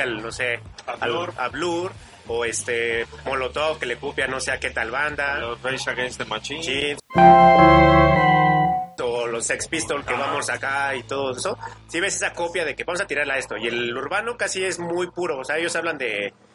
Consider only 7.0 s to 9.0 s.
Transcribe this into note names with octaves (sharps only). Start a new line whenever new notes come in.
C#2 F3 C5 E5 G5 C6
D2 E4 C#5 E5
D#3 F#5 B5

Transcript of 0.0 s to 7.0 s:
al, no sé, al- Blur. a Blur, o este Molotov que le copia no sé a qué tal banda. Los Rage Against the Machine.